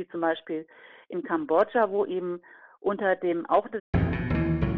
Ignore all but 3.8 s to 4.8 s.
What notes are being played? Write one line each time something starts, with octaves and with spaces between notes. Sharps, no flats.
A1 F2 G#2 B2
B2
D#2 E3
C#2 A2 F#3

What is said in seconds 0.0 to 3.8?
wie zum Beispiel in Kambodscha, wo eben unter dem, auch unter